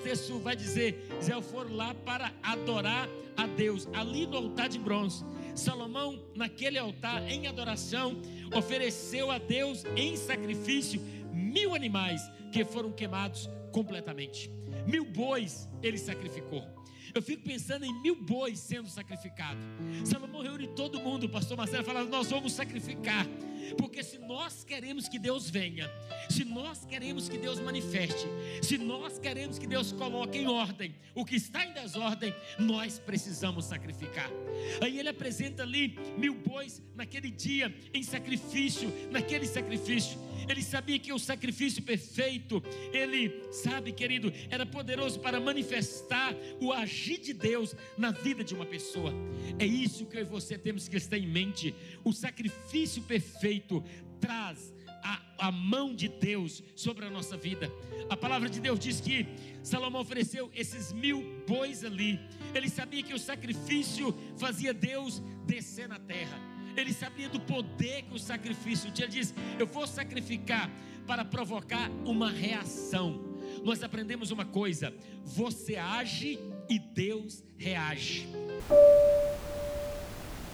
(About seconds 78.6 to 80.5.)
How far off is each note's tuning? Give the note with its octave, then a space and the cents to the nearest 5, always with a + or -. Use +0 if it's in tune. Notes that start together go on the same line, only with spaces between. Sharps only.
D5 -15